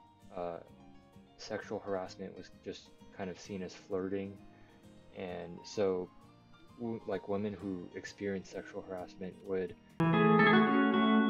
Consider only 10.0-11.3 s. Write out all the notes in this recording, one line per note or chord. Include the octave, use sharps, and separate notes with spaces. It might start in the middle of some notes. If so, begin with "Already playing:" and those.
Already playing: E3
A3 G#4
A3 A4
G#4
F#4
C#4
A3 F#4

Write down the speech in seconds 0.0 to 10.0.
uh, sexual harassment was just kind of seen as flirting, and so, like women who experienced sexual harassment would